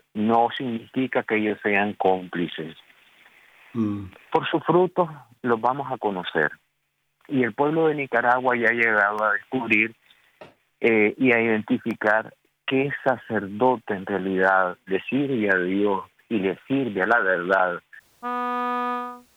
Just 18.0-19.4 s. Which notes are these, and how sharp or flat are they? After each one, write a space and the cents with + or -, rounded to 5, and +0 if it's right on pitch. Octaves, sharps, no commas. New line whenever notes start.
B3 -10